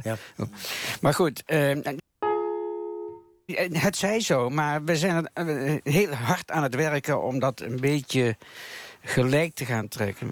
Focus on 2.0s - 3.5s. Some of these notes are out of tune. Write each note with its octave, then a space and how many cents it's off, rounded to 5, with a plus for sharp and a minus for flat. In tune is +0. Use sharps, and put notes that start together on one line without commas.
F4 +0 G#4 +25 A#5 -30